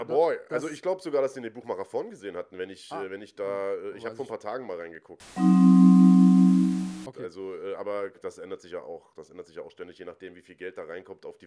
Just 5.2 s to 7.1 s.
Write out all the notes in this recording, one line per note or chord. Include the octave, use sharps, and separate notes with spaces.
F#3 C4 D#4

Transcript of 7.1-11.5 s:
Okay. Also, äh, aber das ändert sich ja auch. Das ändert sich ja auch ständig, je nachdem, wie viel Geld da reinkommt auf die